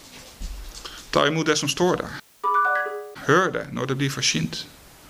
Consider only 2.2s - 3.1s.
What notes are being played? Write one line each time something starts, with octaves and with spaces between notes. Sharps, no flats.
G#4 B5 D6
D6 F#6
D5 F#5 D6 F#6
G#6 B6
G#4